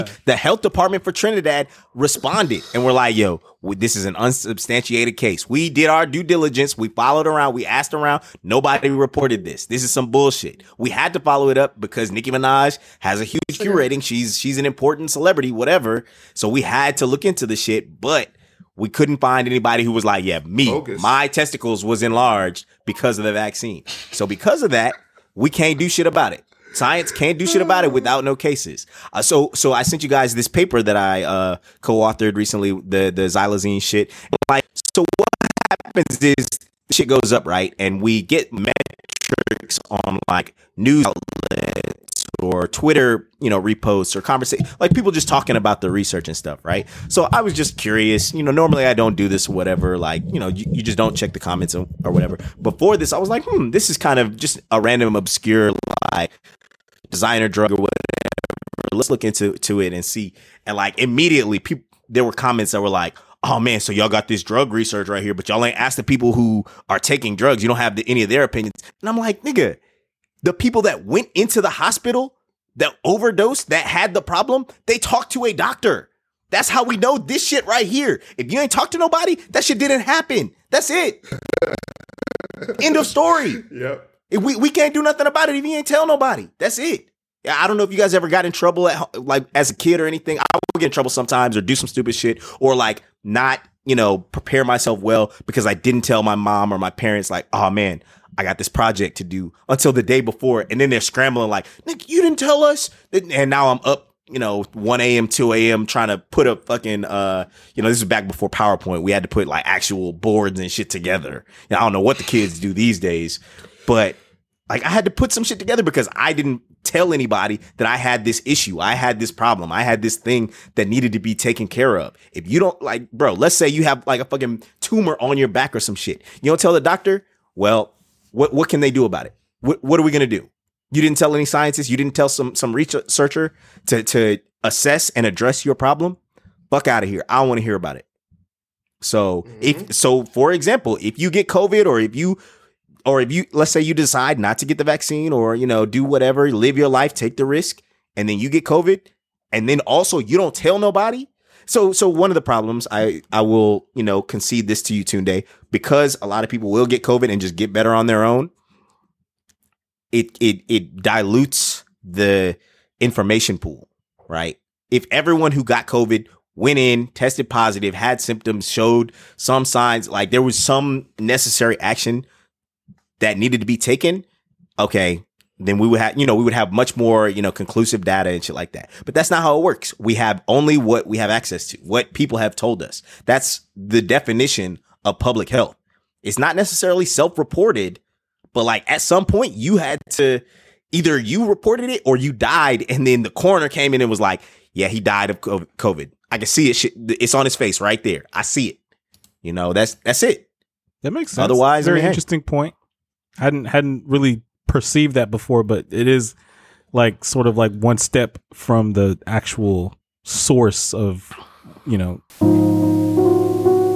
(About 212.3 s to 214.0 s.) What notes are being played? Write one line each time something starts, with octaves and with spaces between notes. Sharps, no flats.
G#2 F3 D#4
D#4
F#4
F4
F#4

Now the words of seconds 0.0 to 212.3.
see the health department for Trinidad responded and we're like, yo, this is an unsubstantiated case. We did our due diligence. We followed around. We asked around. Nobody reported this. This is some bullshit. We had to follow it up because Nicki Minaj has a huge Q rating. She's she's an important celebrity, whatever. So we had to look into the shit, but we couldn't find anybody who was like, yeah, me, Bogus. my testicles was enlarged because of the vaccine. So because of that, we can't do shit about it. Science can't do shit about it without no cases. Uh, so so I sent you guys this paper that I uh, co-authored recently, the the xylazine shit. Like so, what happens is shit goes up right, and we get metrics on like news outlets or Twitter, you know, reposts or conversation, like people just talking about the research and stuff, right? So I was just curious. You know, normally I don't do this, whatever. Like, you know, you, you just don't check the comments or, or whatever. Before this, I was like, hmm, this is kind of just a random, obscure, like designer drug or whatever. Let's look into to it and see. And like immediately, people there were comments that were like, "Oh man, so y'all got this drug research right here, but y'all ain't asked the people who are taking drugs. You don't have the, any of their opinions." And I'm like, nigga, The people that went into the hospital, that overdosed, that had the problem, they talked to a doctor. That's how we know this shit right here. If you ain't talked to nobody, that shit didn't happen. That's it. End of story. Yep. We, we can't do nothing about it if you ain't tell nobody. That's it. I don't know if you guys ever got in trouble at like as a kid or anything. I would get in trouble sometimes or do some stupid shit or like not, you know, prepare myself well because I didn't tell my mom or my parents like, oh man, I got this project to do until the day before. And then they're scrambling like, Nick, you didn't tell us. And now I'm up, you know, 1 a.m., 2 a.m. trying to put a fucking, uh, you know, this is back before PowerPoint. We had to put like actual boards and shit together. I don't know what the kids do these days, but like I had to put some shit together because I didn't tell anybody that I had this issue. I had this problem. I had this thing that needed to be taken care of. If you don't like, bro, let's say you have like a fucking tumor on your back or some shit. You don't tell the doctor, well, what what can they do about it? What what are we gonna do? You didn't tell any scientists, you didn't tell some some researcher to to assess and address your problem. Fuck out of here. I don't want to hear about it. So if mm-hmm. so, for example, if you get COVID or if you or if you let's say you decide not to get the vaccine or you know do whatever live your life take the risk and then you get covid and then also you don't tell nobody. So so one of the problems i i will you know concede this to you Tunde because a lot of people will get covid and just get better on their own it it it dilutes the information pool right? If everyone who got covid went in tested positive had symptoms showed some signs like there was some necessary action that needed to be taken, okay, then we would have, you know, we would have much more, you know, conclusive data and shit like that. But that's not how it works. We have only what we have access to, what people have told us. That's the definition of public health. It's not necessarily self-reported, but like at some point you had to either you reported it or you died and then the coroner came in and was like, yeah, he died of COVID. I can see it. It's on his face right there. I see it. You know, that's, that's it. That makes sense. Otherwise, very interesting point. Hadn't hadn't really perceived that before, but it is like sort of like one step from the actual source of you know